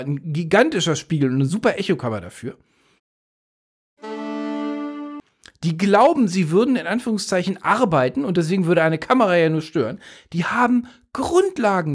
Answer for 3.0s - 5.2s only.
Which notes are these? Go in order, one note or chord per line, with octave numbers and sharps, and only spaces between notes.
A3 D4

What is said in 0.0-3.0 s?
ein gigantischer Spiegel und eine super Echokammer dafür.